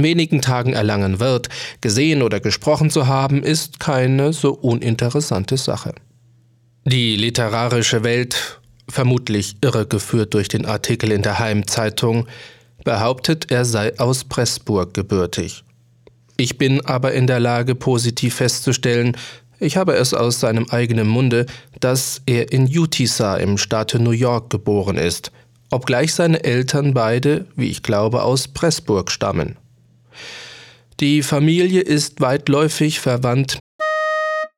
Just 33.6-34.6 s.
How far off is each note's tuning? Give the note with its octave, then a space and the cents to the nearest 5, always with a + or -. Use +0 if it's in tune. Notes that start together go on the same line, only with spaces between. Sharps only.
D#5 +5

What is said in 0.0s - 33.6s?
wenigen Tagen erlangen wird, gesehen oder gesprochen zu haben, ist keine so uninteressante Sache. Die literarische Welt, vermutlich irregeführt durch den Artikel in der Heimzeitung, behauptet, er sei aus Pressburg gebürtig. Ich bin aber in der Lage, positiv festzustellen, ich habe es aus seinem eigenen Munde, dass er in Utisa im Staate New York geboren ist, obgleich seine Eltern beide, wie ich glaube, aus Pressburg stammen. Die Familie ist weitläufig verwandt